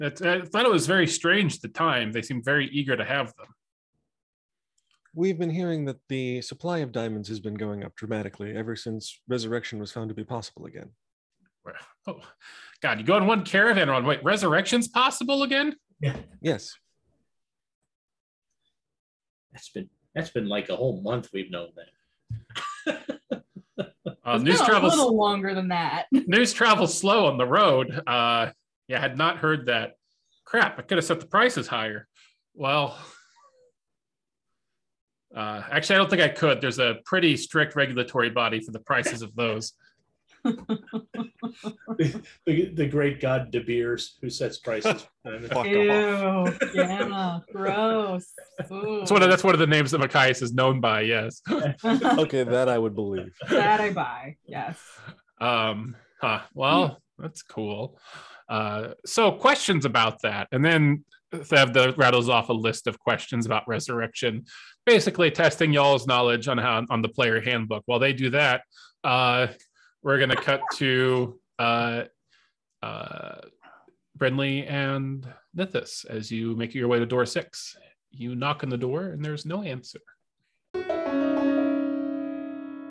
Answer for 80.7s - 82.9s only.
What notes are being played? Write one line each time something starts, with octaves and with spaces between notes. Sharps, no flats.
F#4
E4
C#4
D#4
C#4
D#4
E4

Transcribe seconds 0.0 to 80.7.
That's, I thought it was very strange at the time. They seemed very eager to have them. We've been hearing that the supply of diamonds has been going up dramatically ever since resurrection was found to be possible again. Oh, God, you go on one caravan run. Wait, resurrection's possible again? Yeah. Yes. that's been that's been like a whole month we've known that. Uh, It's news been a little longer than that. news travels slow on the road. Uh, yeah, I had not heard that. Crap, I could have set the prices higher. Well, uh, actually, I don't think I could. There's a pretty strict regulatory body for the prices of those. the, the, the great god De Beers who sets prices. Fuck. Ew. Yeah. Gross. Ooh. That's one of that's one of the names that Machias is known by. Yes. Okay, that I would believe. that I buy. Yes. Um, huh, well, that's cool. Uh, so questions about that, and then Thevda rattles off a list of questions about resurrection, basically testing y'all's knowledge on how on the player handbook. While they do that, uh, we're gonna cut to uh, uh, and Nithis as you make your way to door six. You knock on the door, and there's no answer.